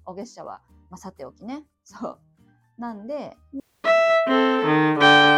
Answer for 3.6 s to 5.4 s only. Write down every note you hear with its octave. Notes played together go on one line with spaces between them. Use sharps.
E5
C4 A4
D#3
D3 G5